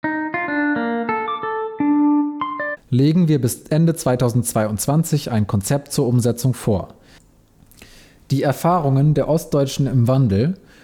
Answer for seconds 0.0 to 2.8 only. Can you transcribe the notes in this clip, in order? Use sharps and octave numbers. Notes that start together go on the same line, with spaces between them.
D#4
F4
D4
A#3
A4
D6
A4
D4
C6
D5